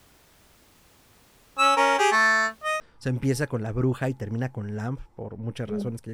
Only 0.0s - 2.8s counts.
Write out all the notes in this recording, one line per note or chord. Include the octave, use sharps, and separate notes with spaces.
C#4 E6
C#4 A#4
G4 G#4
A3
D#5